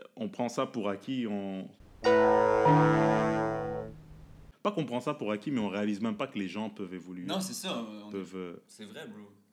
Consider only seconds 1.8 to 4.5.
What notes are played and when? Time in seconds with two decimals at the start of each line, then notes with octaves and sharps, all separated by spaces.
2.04 A2 B4 F#5 A#5
2.65 D#3 D4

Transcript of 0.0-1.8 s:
on prend ça pour acquis. On...